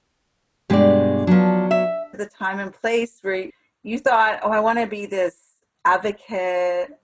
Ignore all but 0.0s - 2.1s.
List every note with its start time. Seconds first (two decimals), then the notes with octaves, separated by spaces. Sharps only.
0.70 G2 B2 G#3 G4 D5
1.27 F3 F#3 B3 D4
1.71 E5